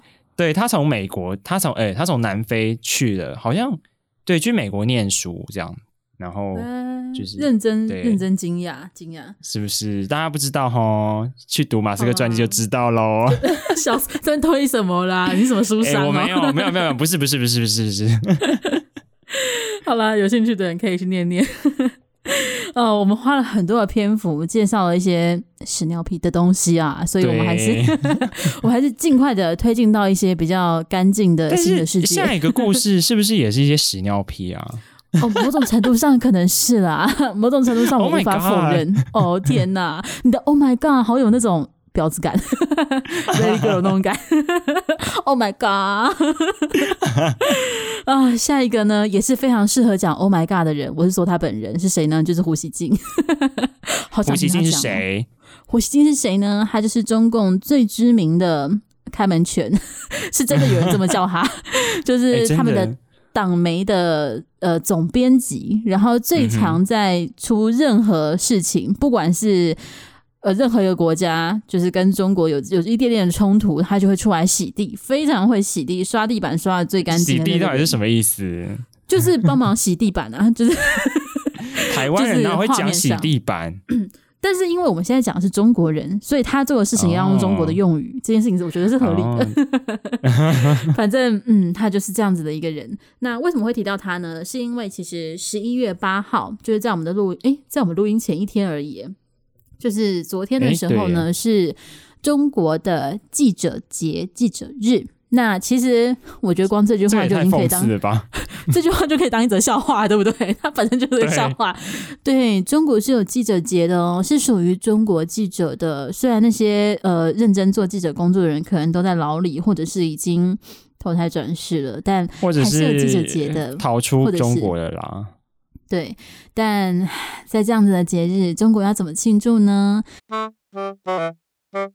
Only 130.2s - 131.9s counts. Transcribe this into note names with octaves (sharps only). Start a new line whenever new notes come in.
A3
G3
F#3
E3
G3